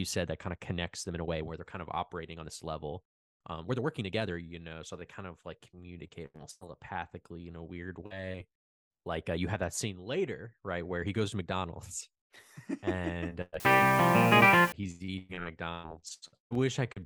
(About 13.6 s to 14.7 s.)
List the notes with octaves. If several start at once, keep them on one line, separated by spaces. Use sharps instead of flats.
C2 G3 G4
C2
F3
A#2
C2 G#3 G#4
G3 G4
F3 F4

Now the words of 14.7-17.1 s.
he's eating at McDonald's. I wish I could